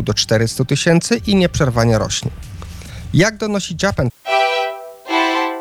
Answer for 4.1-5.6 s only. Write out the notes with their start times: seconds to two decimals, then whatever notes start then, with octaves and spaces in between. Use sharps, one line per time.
4.27 G4 B4 E5 G5
5.09 E4 G4 C5 F#5 A5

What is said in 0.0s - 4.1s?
do 400 tysięcy i nieprzerwanie rośnie. Jak donosi Japan